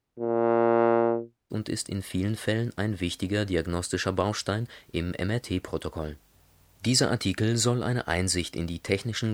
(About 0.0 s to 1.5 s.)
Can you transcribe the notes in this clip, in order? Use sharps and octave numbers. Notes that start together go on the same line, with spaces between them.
A#2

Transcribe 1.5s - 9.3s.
und ist in vielen Fällen ein wichtiger diagnostischer Baustein im MRT-Protokoll. Dieser Artikel soll eine Einsicht in die technischen